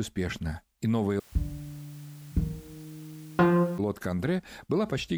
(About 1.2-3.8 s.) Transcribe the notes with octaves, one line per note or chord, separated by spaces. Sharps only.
D3
D#3
F3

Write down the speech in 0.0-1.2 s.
успешно, и новая